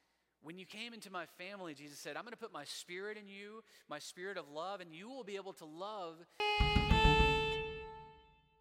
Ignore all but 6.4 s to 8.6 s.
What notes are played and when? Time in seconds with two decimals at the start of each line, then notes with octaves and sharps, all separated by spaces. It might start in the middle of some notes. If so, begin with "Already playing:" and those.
Already playing: G#4
6.60 D3
6.76 D3
6.90 E3 A4
7.04 D3
7.19 C#3